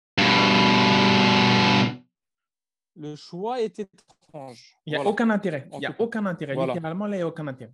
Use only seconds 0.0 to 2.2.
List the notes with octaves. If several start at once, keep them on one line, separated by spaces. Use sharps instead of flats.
G2 B2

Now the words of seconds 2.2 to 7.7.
le choix est étrange. Il n'y a aucun intérêt. Il n'y a aucun intérêt. Littéralement, là, il n'y a aucun intérêt.